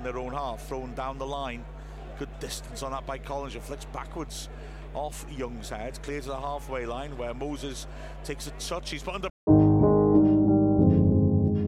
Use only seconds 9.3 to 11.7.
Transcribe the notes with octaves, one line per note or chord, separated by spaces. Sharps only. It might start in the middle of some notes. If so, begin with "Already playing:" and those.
G#1 G#2 D#3 G#3 D#4
G#1 G#2 D#3 G#3 D#4
G#2 D#3 G3
G#2 D#3 G3
G1 F2 D#3 G#3 C4
G1 F2 D#3 G#3 C4
D#3 G#3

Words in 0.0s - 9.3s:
in their own half, thrown down the line. Good distance on that by Collinge. It flicks backwards off Young's head, clear to the halfway line where Moses takes a touch. He's put under